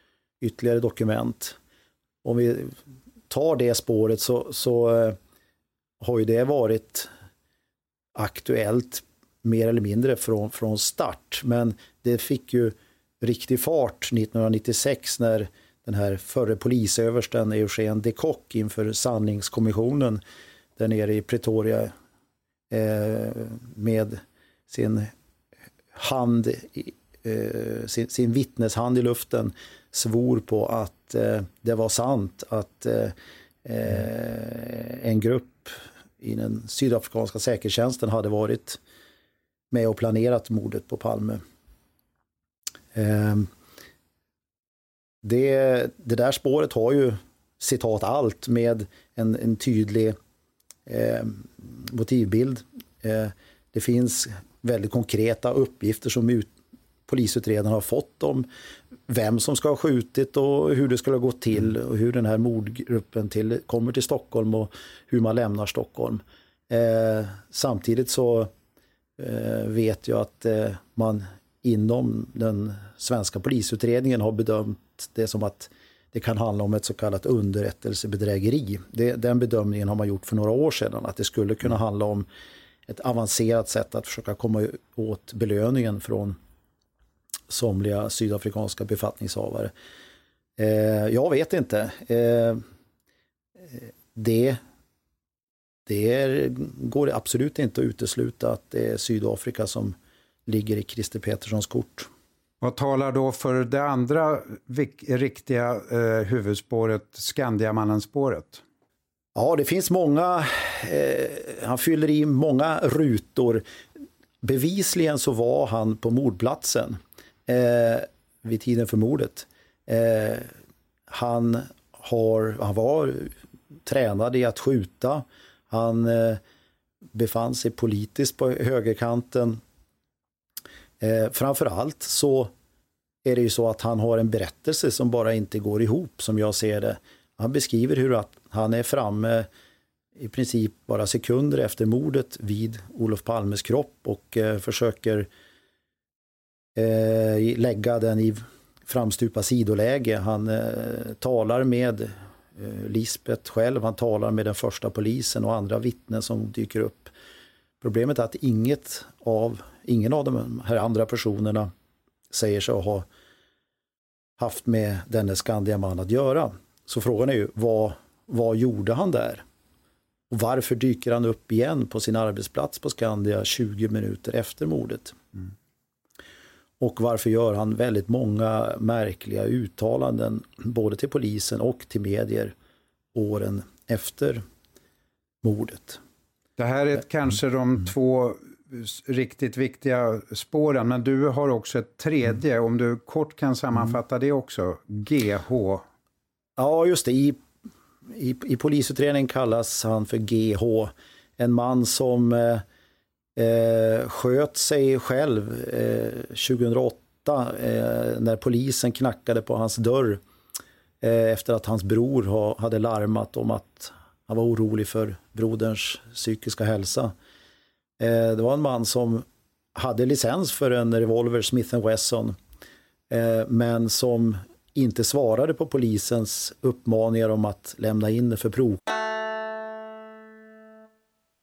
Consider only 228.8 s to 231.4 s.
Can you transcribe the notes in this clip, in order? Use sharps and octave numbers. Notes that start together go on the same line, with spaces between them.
A3 F#4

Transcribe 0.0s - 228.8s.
ytterligare dokument. Om vi tar det spåret så, så har ju det varit aktuellt mer eller mindre från, från start. Men det fick ju riktig fart 1996 när den här förre polisöversten Eugen de Kock inför sanningskommissionen där nere i Pretoria eh, med sin hand eh, sin, sin vittneshand i luften svor på att eh, det var sant att eh, eh en grupp i den sydafrikanska säkerhetstjänsten hade varit med och planerat mordet på Palme. Ehm, det, det där spåret har ju citat allt med en, en tydlig eh, motivbild. Eh, det finns väldigt konkreta uppgifter som ut, polisutredarna har fått om vem som ska ha skjutit och hur det skulle ha gått till och hur den här mordgruppen till, kommer till Stockholm och hur man lämnar Stockholm. Eh, samtidigt så eh, vet jag att eh, man inom den svenska polisutredningen har bedömt det som att det kan handla om ett så kallat underrättelsebedrägeri. Det, den bedömningen har man gjort för några år sedan, att det skulle kunna handla om ett avancerat sätt att försöka komma åt belöningen från somliga sydafrikanska befattningshavare. Eh, jag vet inte. Eh, det det är, går absolut inte att utesluta att det är Sydafrika som ligger i Christer Peterssons kort. Vad talar då för det andra riktiga eh, huvudspåret, Skandiamannen-spåret? Ja, det finns många, eh, han fyller i många rutor. Bevisligen så var han på mordplatsen eh, vid tiden för mordet. Eh, han, har, han var tränad i att skjuta. Han eh, befann sig politiskt på högerkanten. Eh, framförallt så är det ju så att han har en berättelse som bara inte går ihop som jag ser det. Han beskriver hur att han är framme i princip bara sekunder efter mordet vid Olof Palmes kropp och eh, försöker eh, lägga den i framstupa sidoläge. Han eh, talar med eh, Lisbeth själv, han talar med den första polisen och andra vittnen som dyker upp. Problemet är att inget av, ingen av de här andra personerna säger sig ha haft med denne Skandiaman att göra. Så frågan är ju, vad, vad gjorde han där? Och varför dyker han upp igen på sin arbetsplats på Skandia 20 minuter efter mordet? Mm. Och varför gör han väldigt många märkliga uttalanden både till polisen och till medier åren efter mordet? Det här är kanske de mm. två riktigt viktiga spåren, men du har också ett tredje, mm. om du kort kan sammanfatta det också, GH. Ja, just det. I, i, i polisutredningen kallas han för GH. En man som eh, eh, sköt sig själv eh, 2008 eh, när polisen knackade på hans dörr eh, efter att hans bror ha, hade larmat om att han var orolig för broderns psykiska hälsa. Eh, det var en man som hade licens för en revolver Smith Wesson eh, men som inte svarade på polisens uppmaningar om att lämna in det för